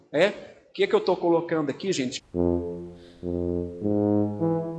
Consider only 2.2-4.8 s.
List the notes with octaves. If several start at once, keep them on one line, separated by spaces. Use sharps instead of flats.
F2
F2
G#2
E3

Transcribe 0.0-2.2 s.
É? Que, é que eu estou colocando aqui, gente?